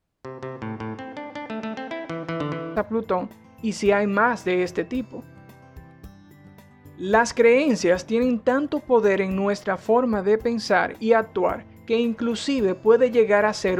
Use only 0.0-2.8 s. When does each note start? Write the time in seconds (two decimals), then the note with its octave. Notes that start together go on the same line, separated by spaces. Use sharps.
0.25 C3
0.43 C3
0.62 A2
0.80 A2
0.99 C4
1.17 D4
1.35 D4
1.50 A3
1.63 A3
1.77 C4
1.91 E4
2.09 E3
2.29 E3
2.40 D3
2.52 E3